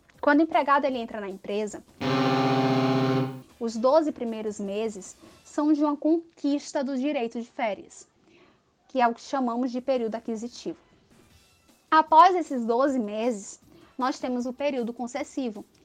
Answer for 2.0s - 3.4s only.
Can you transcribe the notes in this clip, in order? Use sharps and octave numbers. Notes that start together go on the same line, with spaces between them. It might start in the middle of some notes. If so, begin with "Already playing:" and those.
C3 C#4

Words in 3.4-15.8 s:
os 12 primeiros meses são de uma conquista do direito de férias, que é o que chamamos de período aquisitivo. Após esses 12 meses, nós temos o período concessivo,